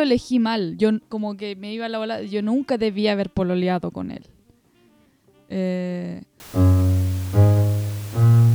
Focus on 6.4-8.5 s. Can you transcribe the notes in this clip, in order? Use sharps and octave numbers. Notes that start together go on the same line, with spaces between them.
F#2
G#2
A#2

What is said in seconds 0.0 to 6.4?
elegí mal. Yo como que me iba a la bola, yo nunca debía haber pololeado con él. Eh,